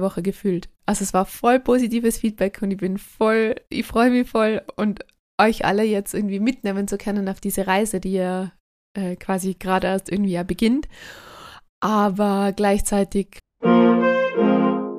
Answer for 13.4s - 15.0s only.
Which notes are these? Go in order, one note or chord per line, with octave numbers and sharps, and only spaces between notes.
F3 A#3 A#4
C5
F3 G#3 C4 A#4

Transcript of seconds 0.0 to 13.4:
Woche gefühlt. Also es war voll positives Feedback und ich bin voll, ich freue mich voll und euch alle jetzt irgendwie mitnehmen zu können auf diese Reise, die ja äh, quasi gerade erst irgendwie ja beginnt. Aber gleichzeitig